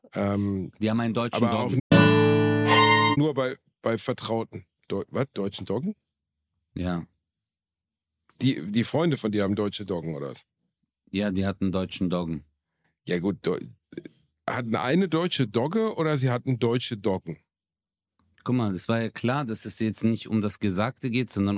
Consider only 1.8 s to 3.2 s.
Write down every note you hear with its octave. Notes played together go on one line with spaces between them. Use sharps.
A2 D3 E3 D4
A#5 C6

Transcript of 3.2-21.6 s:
nur bei, bei Vertrauten. Deu was? Deutschen Doggen? Ja. Die, die Freunde von dir haben deutsche Doggen oder was? ja, die hatten deutschen Doggen. Ja gut, Deu hatten eine deutsche Dogge oder sie hatten deutsche Doggen? Guck mal, es war ja klar, dass es jetzt nicht um das Gesagte geht, sondern